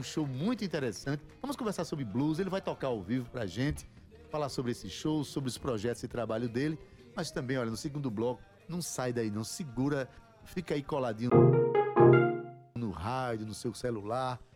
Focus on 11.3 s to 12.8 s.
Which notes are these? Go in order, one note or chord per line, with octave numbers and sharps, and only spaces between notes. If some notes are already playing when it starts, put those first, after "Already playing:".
C3 D#3 A#3 F4 G#4
A#4
G#4
C3 D#3 A#3 F4 G#4
F5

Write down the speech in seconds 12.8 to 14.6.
no rádio, no seu celular,